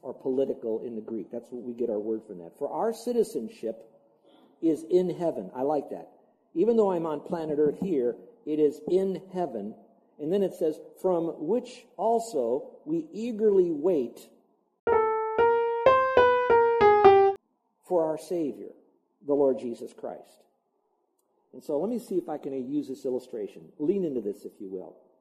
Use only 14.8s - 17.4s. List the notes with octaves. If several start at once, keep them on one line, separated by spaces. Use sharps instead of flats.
A#4
A4
A#4
C5
B4
A#4
G#4
G4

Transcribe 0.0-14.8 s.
or political in the Greek. That's what we get our word from that. For our citizenship is in heaven. I like that. Even though I'm on planet Earth here, it is in heaven. And then it says, from which also we eagerly wait